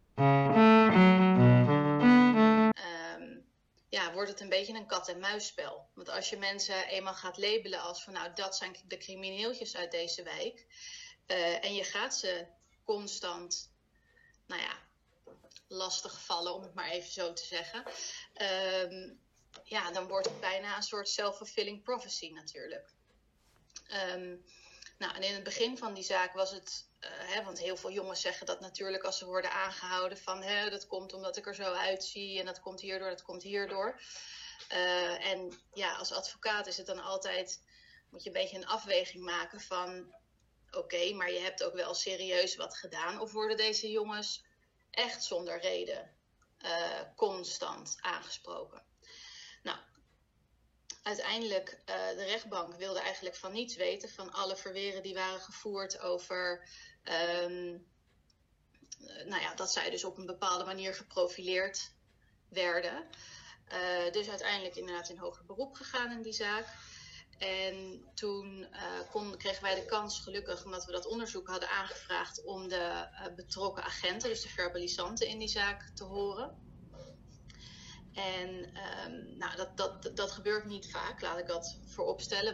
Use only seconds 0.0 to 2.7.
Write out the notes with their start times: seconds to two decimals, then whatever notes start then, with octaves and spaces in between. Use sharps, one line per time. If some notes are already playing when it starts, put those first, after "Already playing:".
0.19 C#3
0.53 A3
0.93 F#3
1.37 B2
1.69 D3
2.01 B3
2.36 A3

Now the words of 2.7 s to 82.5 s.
Ehm, ja, wordt het een beetje een kat-en-muisspel. Want als je mensen eenmaal gaat labelen als van nou, dat zijn de crimineeltjes uit deze wijk. Uh, en je gaat ze constant, nou ja, lastig vallen, om het maar even zo te zeggen. Um, ja, dan wordt het bijna een soort self-fulfilling prophecy natuurlijk. Um, nou, en in het begin van die zaak was het, uh, hè, want heel veel jongens zeggen dat natuurlijk als ze worden aangehouden van hè, dat komt omdat ik er zo uitzie en dat komt hierdoor, dat komt hierdoor. Uh, en ja, als advocaat is het dan altijd, moet je een beetje een afweging maken van oké, maar je hebt ook wel serieus wat gedaan of worden deze jongens echt zonder reden uh, constant aangesproken? Nou, uiteindelijk, uh, de rechtbank wilde eigenlijk van niets weten van alle verweren die waren gevoerd over. Um, nou ja, dat zij dus op een bepaalde manier geprofileerd werden. Dus uiteindelijk inderdaad in hoger beroep gegaan in die zaak. En toen kon, kregen wij de kans, gelukkig, omdat we dat onderzoek hadden aangevraagd, om de uh, betrokken agenten, dus de verbalisanten in die zaak, te horen. En um, nou, dat, dat, dat gebeurt niet vaak, laat ik dat vooropstellen.